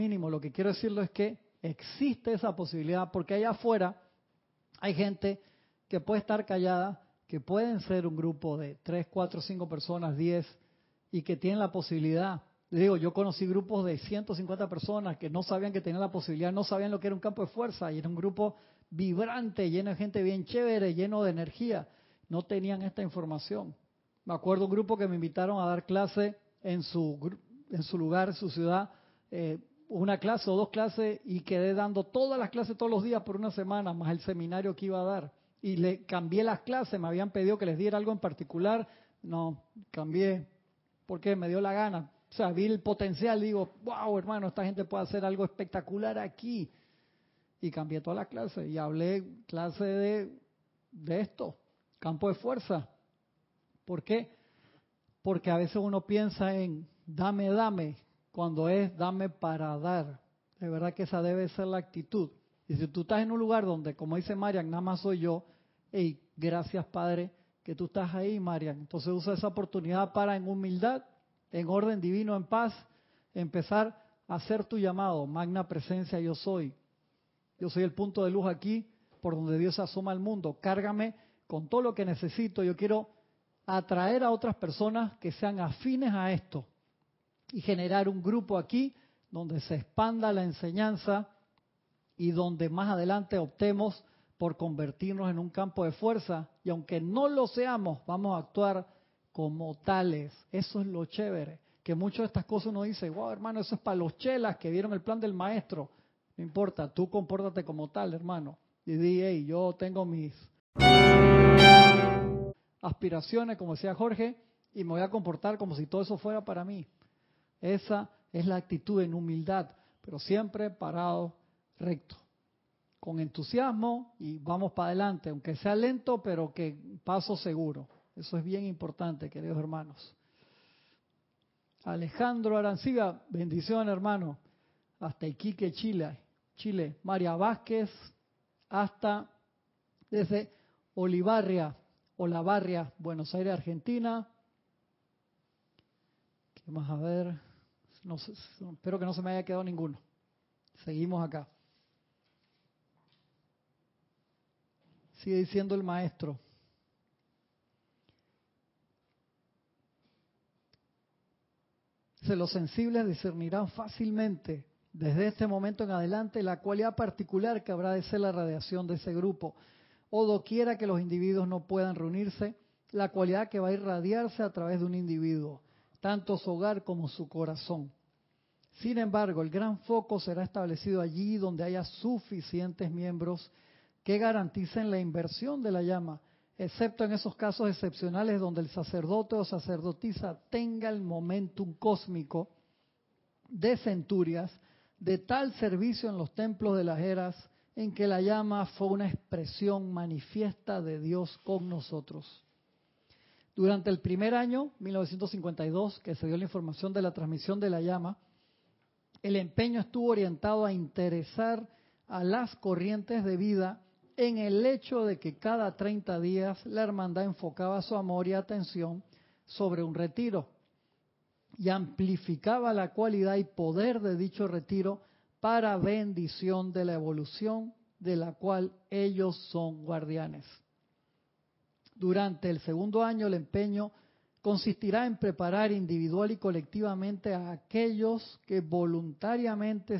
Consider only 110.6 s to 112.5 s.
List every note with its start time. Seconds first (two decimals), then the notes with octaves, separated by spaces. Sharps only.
110.80 C#2 B2 G3 F#5
111.58 G5